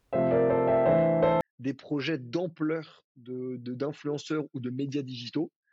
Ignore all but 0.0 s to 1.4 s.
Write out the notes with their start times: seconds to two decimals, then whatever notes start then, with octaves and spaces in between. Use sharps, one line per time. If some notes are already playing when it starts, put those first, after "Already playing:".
0.13 C3 F3 A3 C4 C5 E5
0.31 A#4 D5
0.50 A4 C5
0.67 E5 G5
0.85 E3 A3 D4 C5 E5
1.22 A4 C5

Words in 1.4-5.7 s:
des projets d'ampleur d'influenceurs ou de médias digitaux